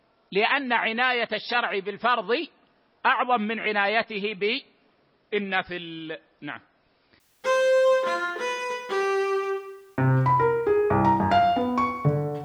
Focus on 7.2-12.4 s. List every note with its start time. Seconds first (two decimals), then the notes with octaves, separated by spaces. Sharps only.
7.45 C5
8.06 F4
8.39 B4
8.89 G4
9.98 C3
10.26 B5
10.40 A#4
10.67 G#4
10.90 C2
11.05 A#5
11.20 F#2
11.31 F5
11.56 B3
11.78 C#6
12.05 D3